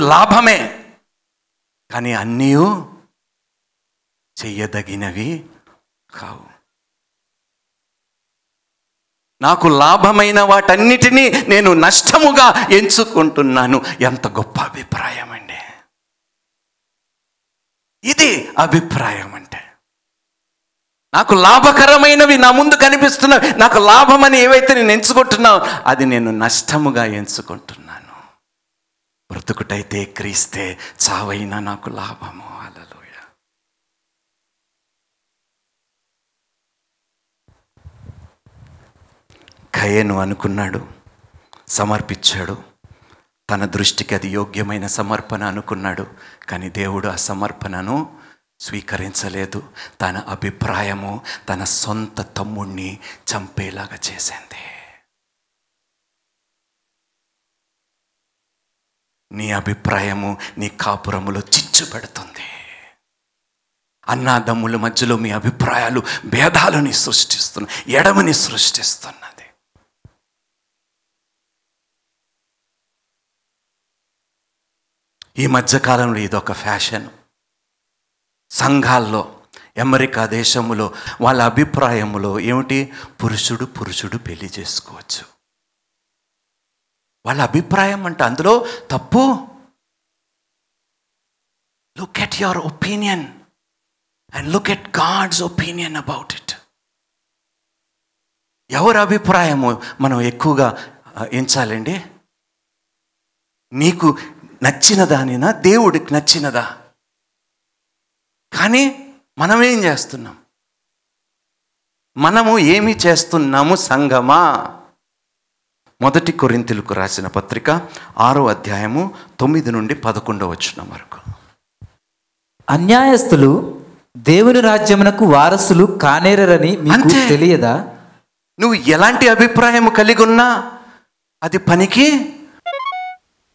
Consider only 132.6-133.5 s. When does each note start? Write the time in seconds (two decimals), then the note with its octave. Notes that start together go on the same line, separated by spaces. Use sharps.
132.66 F5
132.73 C#5
132.79 C6
132.86 C#6
132.92 F#5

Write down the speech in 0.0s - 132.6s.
లాభమే కానీ అన్నీ చెయ్యదగినవి కావు. నాకు లాభమైన వాటన్నిటినీ నేను నష్టముగా ఎంచుకుంటున్నాను. ఎంత గొప్ప అభిప్రాయం అండి ఇది అభిప్రాయం అంటే. నాకు లాభకరమైనవి నా ముందు కనిపిస్తున్నవి నాకు లాభం అని ఏవైతే నేను ఎంచుకుంటున్నావు అది నేను నష్టముగా ఎంచుకుంటున్నాను. బ్రతుకుటైతే క్రీస్తే చావైనా నాకు లాభము. అలలోయ కయను అనుకున్నాడు సమర్పించాడు. తన దృష్టికి అది యోగ్యమైన సమర్పణ అనుకున్నాడు. కానీ దేవుడు ఆ సమర్పణను స్వీకరించలేదు. తన అభిప్రాయము తన సొంత తమ్ముణ్ణి చంపేలాగా చేసింది. నీ అభిప్రాయము నీ కాపురములో చిచ్చు పెడుతుంది. అన్నాదమ్ముల మధ్యలో మీ అభిప్రాయాలు భేదాలని సృష్టిస్తున్న ఎడమని సృష్టిస్తున్నది. ఈ మధ్యకాలంలో ఇదొక ఫ్యాషన్. సంఘాల్లో అమెరికా దేశంలో వాళ్ళ అభిప్రాయంలో ఏమిటి? పురుషుడు పురుషుడు పెళ్ళి చేసుకోవచ్చు. వాళ్ళ అభిప్రాయం అంటే అందులో తప్పు. Look at your opinion and look at God's opinion about it ఎవరి అభిప్రాయము మనం ఎక్కువగా ఎంచాలండి? నీకు నచ్చిన దానినా దేవుడికి నచ్చినదా? కానీ మనం ఏం చేస్తున్నాం? మనము ఏమి చేస్తున్నాము సంగమా మొదటి కొరింతలకు రాసిన పత్రిక ఆరో అధ్యాయము తొమ్మిది నుండి పదకొండవ వచ్చిన వరకు. అన్యాయస్తులు దేవుని రాజ్యమునకు వారసులు కానేరని మీకు. తెలియదా? నువ్వు ఎలాంటి అభిప్రాయం కలిగి ఉన్నా అది పనికి